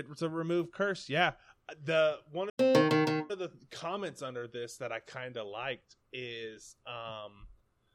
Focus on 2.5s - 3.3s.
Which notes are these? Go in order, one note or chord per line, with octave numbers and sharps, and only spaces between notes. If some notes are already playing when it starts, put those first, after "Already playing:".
C4
D#3
D#3
D#3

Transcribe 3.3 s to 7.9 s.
of the comments under this that I kind of liked is um